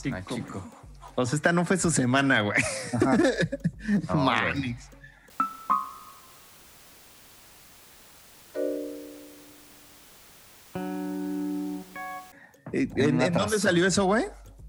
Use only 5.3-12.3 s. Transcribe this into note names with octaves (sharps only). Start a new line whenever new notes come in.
E6
C6 C#6 D#6
D4 F#4 A#4 C5 D5 D#5
F#3 D4
C#5 F#5